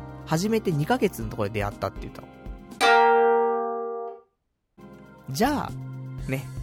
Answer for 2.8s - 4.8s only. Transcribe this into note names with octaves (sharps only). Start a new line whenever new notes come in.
A#3 G4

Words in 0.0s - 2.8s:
初めて2ヶ月のところで出会ったって言ったの。